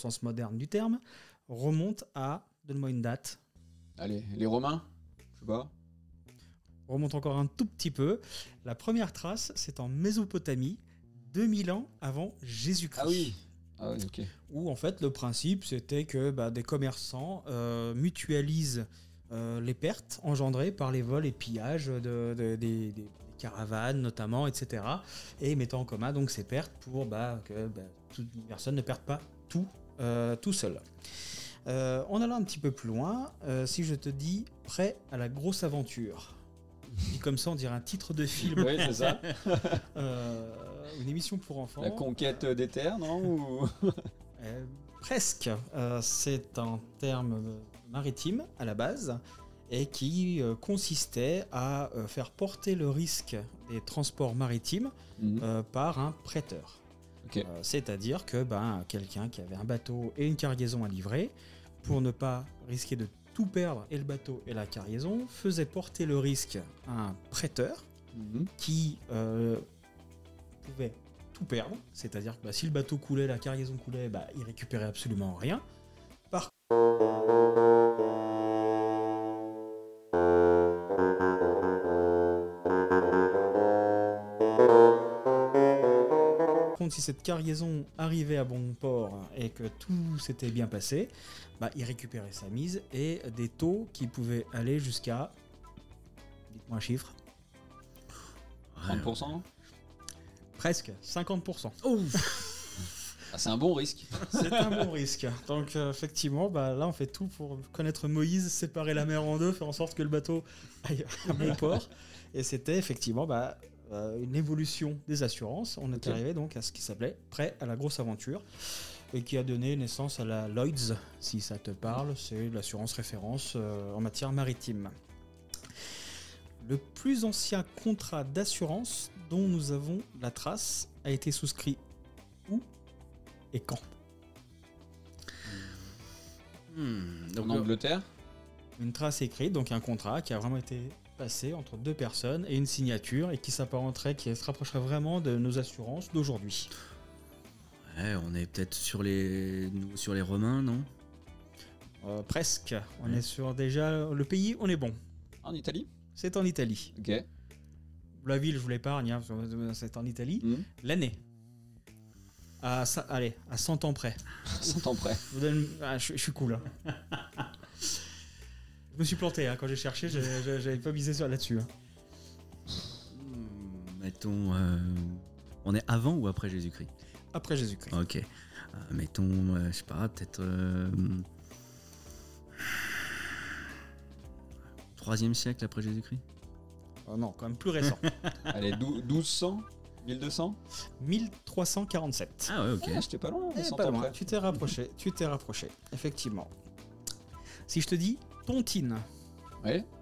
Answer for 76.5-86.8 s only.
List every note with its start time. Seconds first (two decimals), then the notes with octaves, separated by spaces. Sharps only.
76.70 A#2
76.99 A2
77.28 A#2
77.56 A#2
77.99 A2
80.13 F2
80.89 G2
80.98 F#2
81.19 F#2
81.41 F2
81.55 G2
81.62 F#2
81.84 F2
82.65 F2
82.69 F#2
82.90 F#2
83.01 F2
83.11 F#2
83.33 G2
83.54 G#2
84.40 A2
84.58 B2
84.68 A#2
85.26 C3
85.54 C#3
85.82 B2
86.10 D#3
86.39 E3
86.47 D#3
86.54 E3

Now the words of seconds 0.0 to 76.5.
sens moderne du terme, remonte à, donne-moi une date, Allez, les Romains? Je sais pas. Remonte encore un tout petit peu. La première trace, c'est en Mésopotamie, 2000 ans avant Jésus-Christ. Ah oui Ah oui, ok. Où en fait le principe c'était que bah, des commerçants euh, mutualisent euh, les pertes engendrées par les vols et pillages de, de- des, caravanes notamment, etc. Et mettant en commun donc ces pertes pour bah, que bah, toute personne ne perde pas tout euh, tout seul. En allant un petit peu plus loin, si je te dis prêt à la grosse aventure, dit comme ça on dirait un titre de film. Oui, c'est ça. Euh, une émission pour enfants. La conquête des terres, non Ou- Euh, presque. Euh, c'est un terme maritime à la base et qui consistait à faire porter le risque des transports maritimes Mhm. par un prêteur. C'est-à-dire que ben, quelqu'un qui avait un bateau et une cargaison à livrer, pour ne pas risquer de tout perdre, et le bateau et la cargaison, faisait porter le risque à un prêteur Mhm. qui euh, pouvait tout perdre, c'est-à-dire que bah, si le bateau coulait, la cargaison coulait, bah, il récupérait absolument rien. Par